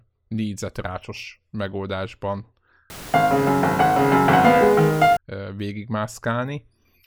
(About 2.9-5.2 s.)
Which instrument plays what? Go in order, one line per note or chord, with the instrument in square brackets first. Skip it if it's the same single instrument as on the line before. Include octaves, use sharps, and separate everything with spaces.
[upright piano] G#1 F5
C#3
F#2
G#1
G#1 F#5
C#3
F#2
G#1
F#5
B3 F5
G#3
D#3
F5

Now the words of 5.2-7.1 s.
végigmászkálni.